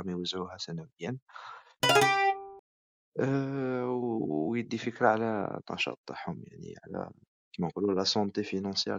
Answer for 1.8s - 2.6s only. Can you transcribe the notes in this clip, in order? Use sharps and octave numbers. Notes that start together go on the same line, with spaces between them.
B4
F5
G#4
G4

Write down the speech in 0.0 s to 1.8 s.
اللي يوزعوها سنويا.